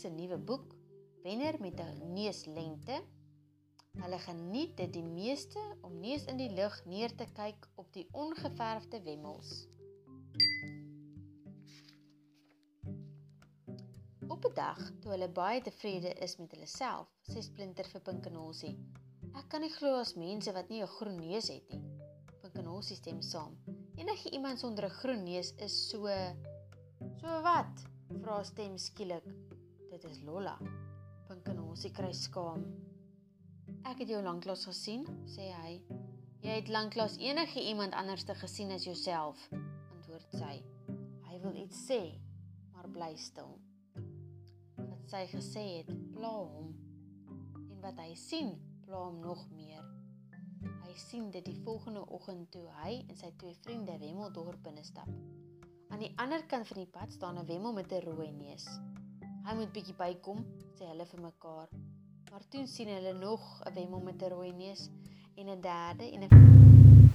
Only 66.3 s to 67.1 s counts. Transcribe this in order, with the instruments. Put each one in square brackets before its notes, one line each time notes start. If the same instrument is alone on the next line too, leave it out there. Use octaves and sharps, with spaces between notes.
[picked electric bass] D2 G#2 C3 C4